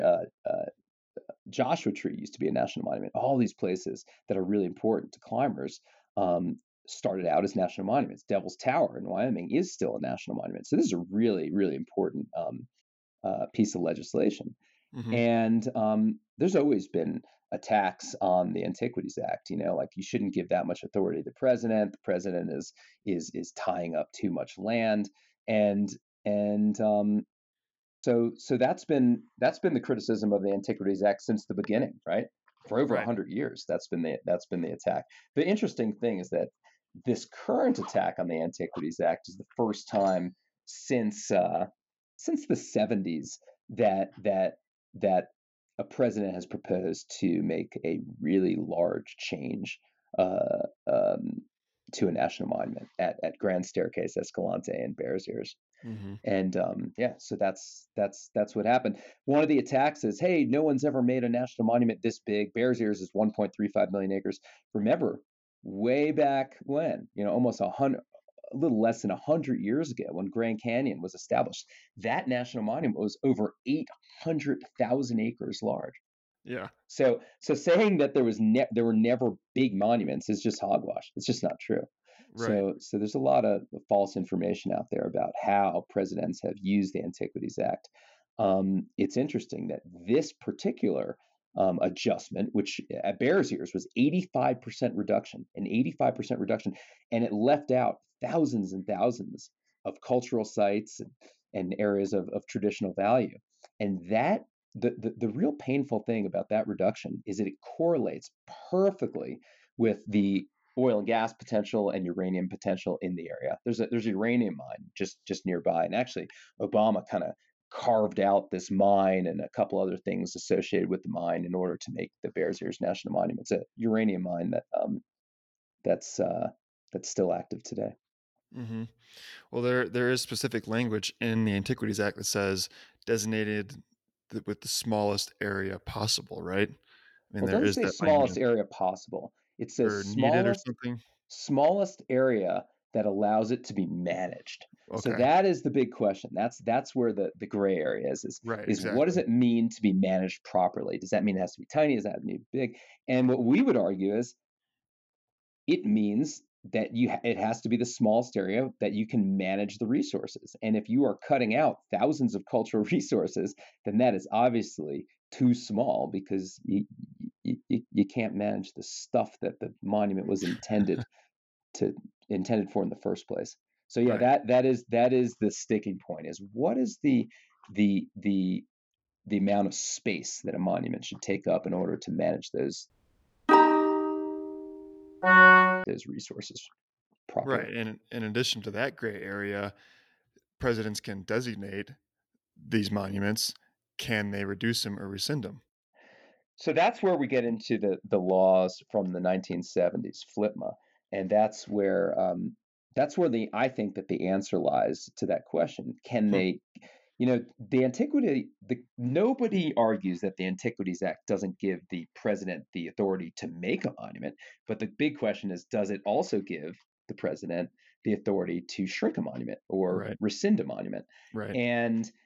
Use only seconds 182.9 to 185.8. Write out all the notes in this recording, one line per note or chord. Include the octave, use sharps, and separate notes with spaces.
D#4 G4 A#5
F#3 F#4